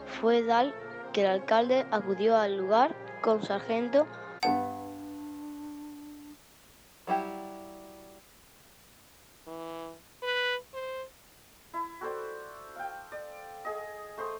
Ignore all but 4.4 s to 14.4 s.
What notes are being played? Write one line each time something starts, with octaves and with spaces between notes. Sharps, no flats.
G2 B3 D4 F#5 A5
F#3 G3 E4 G4
E3
B4
C5
E4
F#4 A4 C5 D5
F5 G5
D5
G#4 D#5
A3 C5 C6 D#6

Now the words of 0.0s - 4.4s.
fue tal que el alcalde acudió al lugar con, sargento,